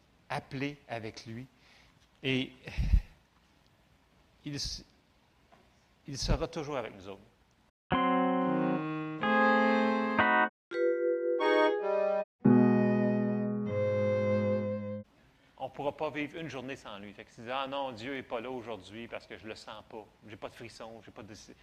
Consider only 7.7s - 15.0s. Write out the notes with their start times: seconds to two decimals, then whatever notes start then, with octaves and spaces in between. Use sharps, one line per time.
7.92 F#3 C4 C6
8.46 D#3
9.23 A3 C4 G#4 C5
10.19 D#4 F#4 B5
10.71 F4 G4 B4
11.40 D#4 G#4 C#6
11.81 G3 D#5
12.45 B2 G#3 B3 D#5
13.66 G#2 C5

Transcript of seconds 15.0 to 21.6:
on ne pourra pas vivre une journée sans lui. Fait que tu ah non, Dieu n'est pas là aujourd'hui parce que je ne le sens pas, je n'ai pas de frisson, j'ai pas de.